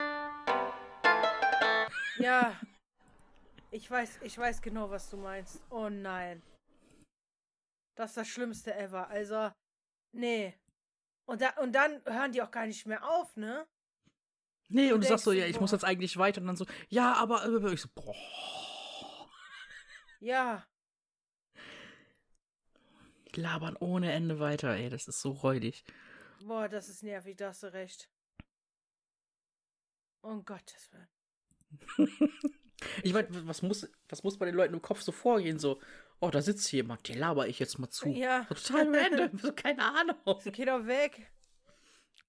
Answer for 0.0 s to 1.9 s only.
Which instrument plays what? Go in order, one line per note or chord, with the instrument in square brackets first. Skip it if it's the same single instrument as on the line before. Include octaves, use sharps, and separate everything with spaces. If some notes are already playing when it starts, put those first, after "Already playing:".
Already playing: [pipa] D4
C3 G3 B3
E3 A3 F4
E5
G5
G5
E3 A3 F5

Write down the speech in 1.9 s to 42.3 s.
Ja. Ich weiß, ich weiß genau, was du meinst. Oh nein. Das ist das Schlimmste ever. Also, nee. Und, da, und dann hören die auch gar nicht mehr auf, ne? Nee, und du sagst so, ja, ich boah. muss jetzt eigentlich weiter. Und dann so, ja, aber äh, ich so, boah. Ja. Die labern ohne Ende weiter, ey, das ist so räudig. Boah, das ist nervig, da hast du recht. Um Gottes Willen. ich meine, was muss, was muss bei den Leuten im Kopf so vorgehen? So, oh, da sitzt jemand, den laber ich jetzt mal zu. Ja. total random, so, keine Ahnung. Geh doch weg.